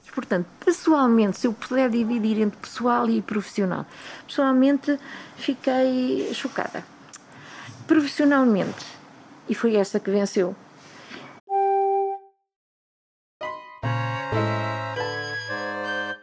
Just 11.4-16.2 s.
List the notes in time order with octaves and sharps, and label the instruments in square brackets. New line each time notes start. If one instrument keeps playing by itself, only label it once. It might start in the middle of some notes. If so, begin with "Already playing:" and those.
[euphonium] G4 [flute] G5
[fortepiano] D#5 B5 C6
[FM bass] A#2 [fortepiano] C#3 [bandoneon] C#4 C5 A#5 [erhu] C#5
[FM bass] A2 [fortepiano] G#3 E4 A4 [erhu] E5
[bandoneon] D3 [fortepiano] B4 A5 [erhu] G#6
[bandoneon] G#2 C5 D5
[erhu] G6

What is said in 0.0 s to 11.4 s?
Portanto, pessoalmente, se eu puder dividir entre pessoal e profissional, pessoalmente fiquei chocada. Profissionalmente, e foi essa que venceu.